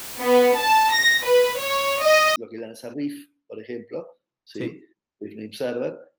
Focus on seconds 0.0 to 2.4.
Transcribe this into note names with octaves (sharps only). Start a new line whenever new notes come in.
B3
A5
A#6
B4
C#5
D#5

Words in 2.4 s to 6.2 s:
lo que lanza Riff, por ejemplo, ¿sí? Riff Name Server.